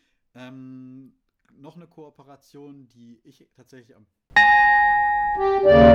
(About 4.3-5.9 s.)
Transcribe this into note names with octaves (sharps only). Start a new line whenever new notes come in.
G#5 A#6
G4
D#2 C#3 D5